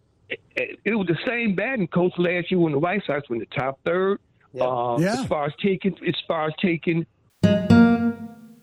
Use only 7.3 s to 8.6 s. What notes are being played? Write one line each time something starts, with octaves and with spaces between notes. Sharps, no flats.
G#3
A#3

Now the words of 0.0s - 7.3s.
it, it, was the same batting coach last year when the White Sox were in the top third. Yeah. Uh, yeah. As far as taking, as far as taking